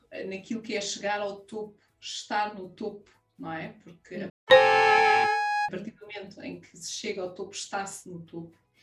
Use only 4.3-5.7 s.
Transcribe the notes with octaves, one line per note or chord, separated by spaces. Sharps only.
A#2 G4 A4 C5 G#5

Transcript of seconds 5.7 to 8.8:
partir do momento em que se chega ao topo, está-se no topo.